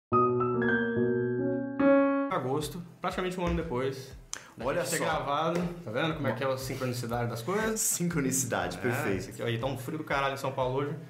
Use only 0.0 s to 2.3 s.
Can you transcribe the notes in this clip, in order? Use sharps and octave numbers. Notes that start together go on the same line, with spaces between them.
B2 D#6
E6
A#3
G#6
G6
B2
C#4
C#4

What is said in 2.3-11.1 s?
agosto, praticamente um ano depois. Olha só. gravado, tá vendo como é que é a sincronicidade das coisas? Sincronicidade, É, perfeito. aqui, e tá um frio do caralho em São Paulo hoje.